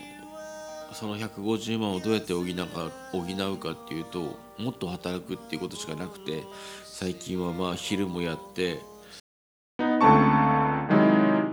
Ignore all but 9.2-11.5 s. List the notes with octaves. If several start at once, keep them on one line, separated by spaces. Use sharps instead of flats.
B3 D#4
C#2 D3 A3 C4 A5 C#6
C3 D#3 F#3 G#3 D#4 E4